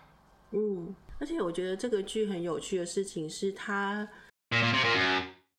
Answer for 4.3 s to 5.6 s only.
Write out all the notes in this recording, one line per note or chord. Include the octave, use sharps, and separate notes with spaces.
A#2
A#2
C3
A#2
F#2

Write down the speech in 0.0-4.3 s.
嗯。而且我觉得这个剧很有趣的事情是，他